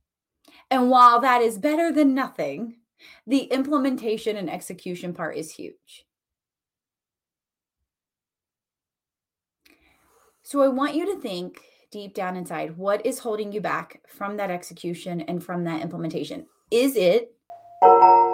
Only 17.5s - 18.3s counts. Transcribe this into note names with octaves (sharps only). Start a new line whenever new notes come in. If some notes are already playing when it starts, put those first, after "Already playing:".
Already playing: F5
F4 A#4 C#5 F#5 A#5
F#5 A#5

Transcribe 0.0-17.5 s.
and while that is better than nothing the implementation and execution part is huge. So I want you to think deep down inside what is holding you back from that execution and from that implementation? Is it